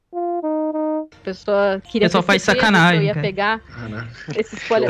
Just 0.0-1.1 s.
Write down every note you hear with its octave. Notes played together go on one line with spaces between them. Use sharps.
F4
D#4
D#4